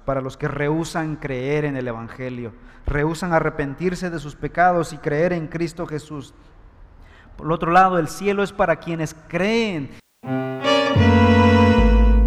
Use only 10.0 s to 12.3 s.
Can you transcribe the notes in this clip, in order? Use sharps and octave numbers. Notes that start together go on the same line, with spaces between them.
C3
C#4 A#4 D5
F#2 A3 A#3 B4
G#1